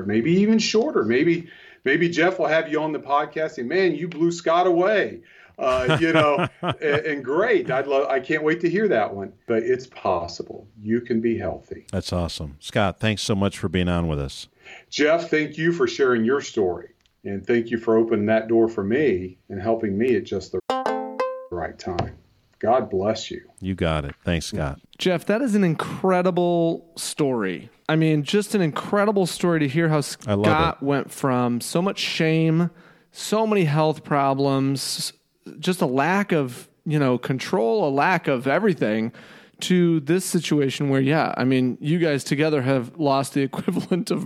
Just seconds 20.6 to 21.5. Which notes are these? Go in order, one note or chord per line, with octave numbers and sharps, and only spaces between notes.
C4
A3 C4
C5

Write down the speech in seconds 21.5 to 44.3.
right time. God bless you. You got it. Thanks, Scott. Jeff, that is an incredible story. I mean, just an incredible story to hear how Scott went from so much shame, so many health problems, just a lack of, you know, control, a lack of everything to this situation where, yeah, I mean, you guys together have lost the equivalent of